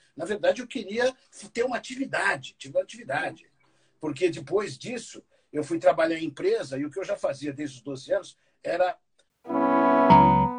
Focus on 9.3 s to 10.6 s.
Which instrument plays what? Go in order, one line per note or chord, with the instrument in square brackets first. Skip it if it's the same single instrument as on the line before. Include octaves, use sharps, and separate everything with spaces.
[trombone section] C2 C#4 E4 [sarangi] B3
[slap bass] C#2 F#3 [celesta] A#5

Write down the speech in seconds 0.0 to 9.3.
Na verdade, eu queria ter uma atividade, tive uma atividade, porque depois disso eu fui trabalhar em empresa e o que eu já fazia desde os 12 anos era